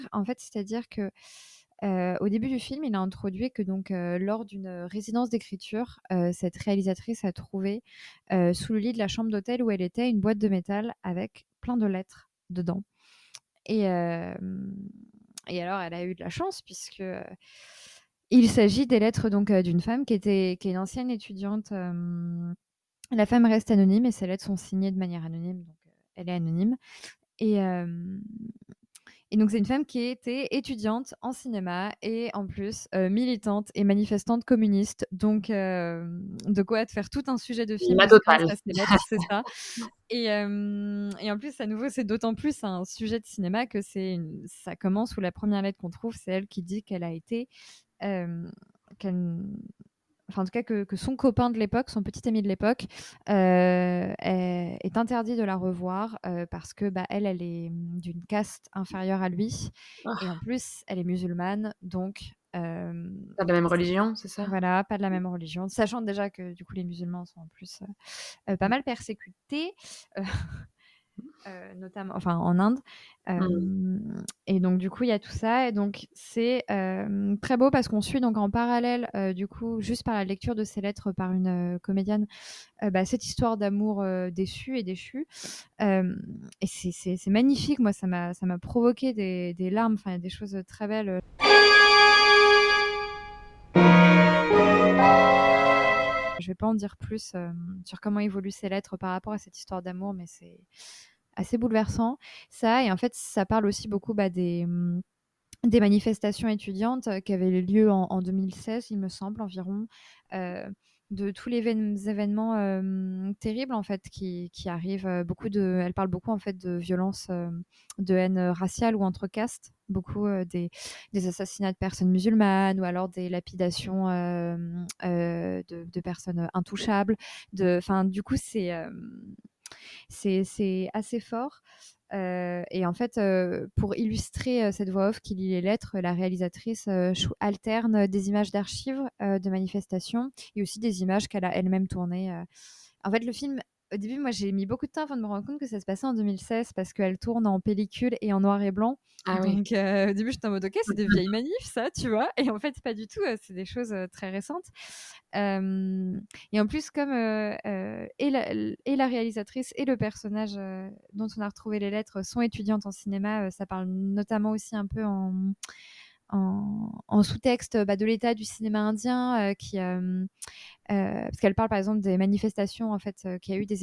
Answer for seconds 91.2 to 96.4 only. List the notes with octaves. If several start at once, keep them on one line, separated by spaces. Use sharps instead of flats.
G#4 D6
F3 D#4 A#4 B4 C#5
F#2 G#4 B4 D#5
C#3 C5 E5 G5 B5